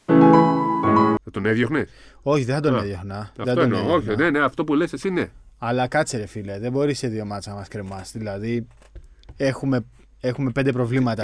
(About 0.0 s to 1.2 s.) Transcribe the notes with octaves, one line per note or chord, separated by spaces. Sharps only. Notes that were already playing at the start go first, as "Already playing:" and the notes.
C#3 E3 A3
G#5
B5
A2 G#3 C#6
B5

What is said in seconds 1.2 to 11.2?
Θα τον έδιωχνε; Όχι, δεν θα τον Α, έδιωχνα. Δεν Αυτό τον εννοώ. έδιωχνα. Όχι, ναι, ναι, αυτό που λες εσύ ναι. Αλλά κάτσε ρε φίλε, δεν μπορεί σε δύο μάτσα να μας κρεμάσει. Δηλαδή, έχουμε, έχουμε πέντε προβλήματα.